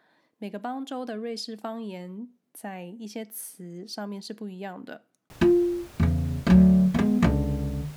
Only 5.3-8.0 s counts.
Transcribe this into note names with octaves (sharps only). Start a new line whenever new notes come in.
F4
E2 C#3
D2 F#3
G#3 B3
C#2 D3